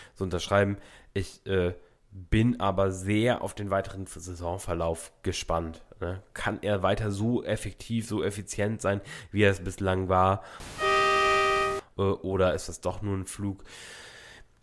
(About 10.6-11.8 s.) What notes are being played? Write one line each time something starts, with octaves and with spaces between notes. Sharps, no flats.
G4 D#5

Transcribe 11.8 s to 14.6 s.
Äh, oder ist das doch nur ein Flug?